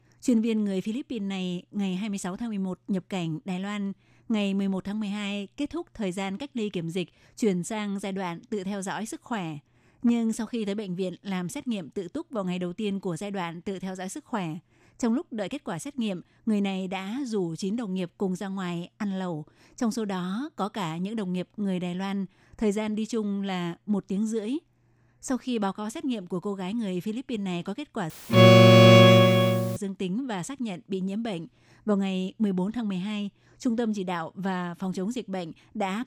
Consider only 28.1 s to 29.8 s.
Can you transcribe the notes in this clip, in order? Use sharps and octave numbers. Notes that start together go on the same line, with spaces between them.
A#2 F#3 C#5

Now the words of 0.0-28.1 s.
chuyên viên người Philippines này ngày 26 tháng 11 nhập cảnh Đài Loan, ngày 11 tháng 12 kết thúc thời gian cách ly kiểm dịch, chuyển sang giai đoạn tự theo dõi sức khỏe– nhưng sau khi tới bệnh viện làm xét nghiệm tự túc vào ngày đầu tiên của giai đoạn tự theo dõi sức khỏe, trong lúc đợi kết quả xét nghiệm, người này đã rủ 9 đồng nghiệp cùng ra ngoài ăn lẩu. Trong số đó có cả những đồng nghiệp người Đài Loan, thời gian đi chung là một tiếng rưỡi. Sau khi báo cáo xét nghiệm của cô gái người Philippines này có kết quả